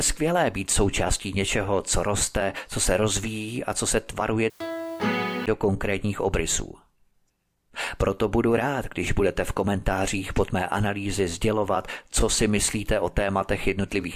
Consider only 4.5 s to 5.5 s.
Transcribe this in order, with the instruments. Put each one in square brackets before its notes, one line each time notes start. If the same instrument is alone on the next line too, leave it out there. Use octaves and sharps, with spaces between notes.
[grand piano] E4
[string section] A2 B3 [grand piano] F#3 G#4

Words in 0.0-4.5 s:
skvělé být součástí něčeho, co roste, co se rozvíjí a co se tvaruje